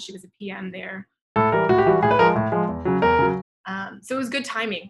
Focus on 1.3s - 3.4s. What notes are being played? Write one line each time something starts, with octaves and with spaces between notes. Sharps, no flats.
A2 A4
E3 G3 A#4
A2 F#4
G4
E3 G3 F#4
A2 G#4
B4
F3 G#3 A#4
A2
F3 G#3
E2
C#3 F#3
E2 A#4
C#3 F#3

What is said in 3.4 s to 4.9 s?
um, so it was good timing.